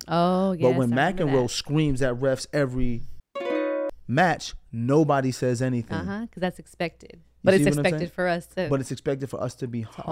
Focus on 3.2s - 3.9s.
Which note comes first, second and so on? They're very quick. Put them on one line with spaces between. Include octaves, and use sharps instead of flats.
C#5 F4 B4 D#4 D#5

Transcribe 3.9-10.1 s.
match, nobody says anything. Uh-huh, because that's expected. But it's see what I'm expected for us to, But it's expected for us to be to humble.